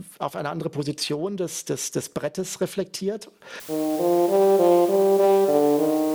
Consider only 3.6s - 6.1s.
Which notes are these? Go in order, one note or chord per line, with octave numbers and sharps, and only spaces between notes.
D#3
F3
G3
F3
G3
G3
D3
D#3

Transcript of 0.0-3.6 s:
auf eine andere Position des, des, des Brettes reflektiert.